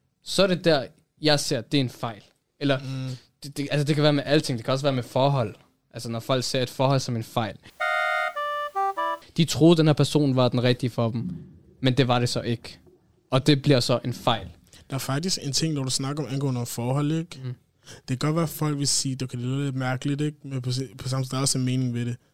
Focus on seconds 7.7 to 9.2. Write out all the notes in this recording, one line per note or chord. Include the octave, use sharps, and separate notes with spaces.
D#5 F5 F#5
D5
G4
E4 D5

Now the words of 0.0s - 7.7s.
Så er det der, jeg ser, det er en fejl. Eller, Mm. det, det, altså det kan være med alting, det kan også være med forhold. Altså når folk ser et forhold som en fejl.